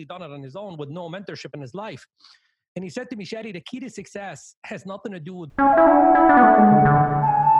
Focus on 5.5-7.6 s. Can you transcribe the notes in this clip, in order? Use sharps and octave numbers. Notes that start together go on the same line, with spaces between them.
C#4 G#5
E5
E4
D4 F#5
E4
E4
D4
B3
A3
G#3
D3
D3
A5
G#5
A5